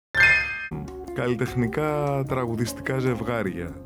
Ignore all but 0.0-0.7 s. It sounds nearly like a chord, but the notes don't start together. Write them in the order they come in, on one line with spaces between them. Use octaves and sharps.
A6 G6 C7 D#7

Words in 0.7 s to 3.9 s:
καλλιτεχνικά τραγουδιστικά ζευγάρια.